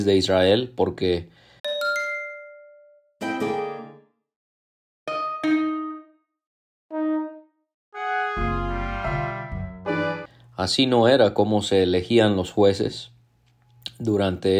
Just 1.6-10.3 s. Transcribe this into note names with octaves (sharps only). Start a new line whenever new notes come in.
D5
F6
C7
C4 E4 D#5 G5
D3 A#3 G#4 D#5 G5
D#5
D#4
D#4
G#4 F#5
F#1 C4 F4
G3
B2 D3 E5
F#2
E3 D4 G#4 B4 D5